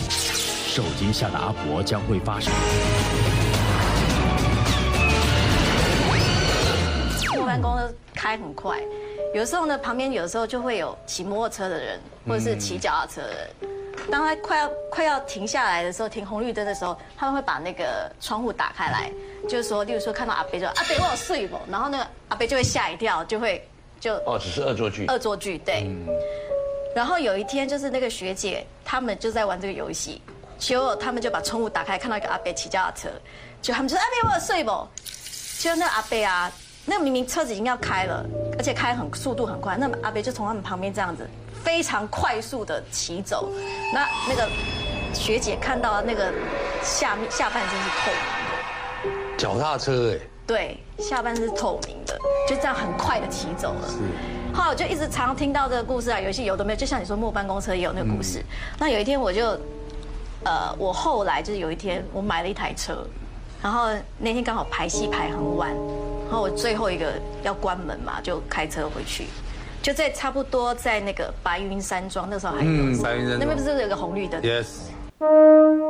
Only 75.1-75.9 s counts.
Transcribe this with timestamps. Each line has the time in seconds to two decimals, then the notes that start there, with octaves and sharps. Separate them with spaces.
75.21 D#4